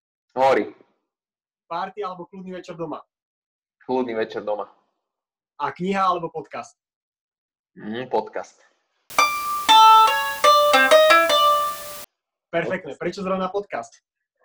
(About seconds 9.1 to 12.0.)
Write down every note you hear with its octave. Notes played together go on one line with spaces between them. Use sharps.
D6
A4
C#5
D5
C4
D#5
E4
D5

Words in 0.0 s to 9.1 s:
Hory. Party alebo kľudný večer doma? Kľudný večer doma. A kniha alebo podcast? Mm, podcast.